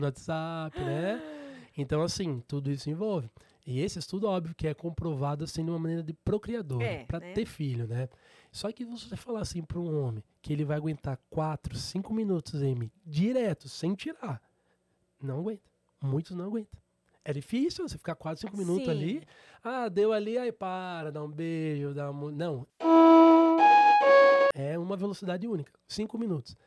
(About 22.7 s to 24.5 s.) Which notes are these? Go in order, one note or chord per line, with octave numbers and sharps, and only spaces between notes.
E4
G#5
C#5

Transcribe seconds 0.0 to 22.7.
no WhatsApp, né? Então, assim, tudo isso envolve. E esse estudo, óbvio, que é comprovado assim de uma maneira de procriador, É, pra né? ter filho, né? Só que você falar assim para um homem que ele vai aguentar 4, 5 minutos, Amy, direto, sem tirar, não aguenta. Muitos não aguentam. É difícil você ficar 4, 5 minutos Sim. ali. Ah, deu ali, aí para, dá um beijo, dá um... Não,